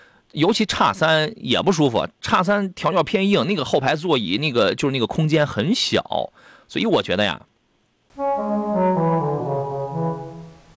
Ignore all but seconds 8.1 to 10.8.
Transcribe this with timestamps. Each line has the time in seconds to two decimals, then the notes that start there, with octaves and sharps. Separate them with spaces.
8.18 C#4
8.37 G#3
8.55 G#3
8.72 F#3
8.96 E3
9.10 E3
9.20 D3
9.39 B2
9.44 C#3
9.68 C#3
9.92 E3